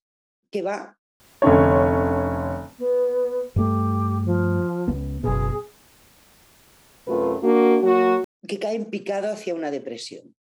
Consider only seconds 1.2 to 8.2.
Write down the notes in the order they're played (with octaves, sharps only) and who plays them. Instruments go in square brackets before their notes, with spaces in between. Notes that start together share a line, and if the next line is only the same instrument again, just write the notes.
[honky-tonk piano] F1 D3 C#4 C#5
[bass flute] B3
[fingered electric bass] G2 A3 [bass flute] G4
[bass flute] F3
[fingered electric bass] C#2 B3
[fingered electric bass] F#1 B2 [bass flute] G#4
[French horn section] F#2 C3 A3 F4 B4
A#3 D4 F#4
F#3 A#3 F#4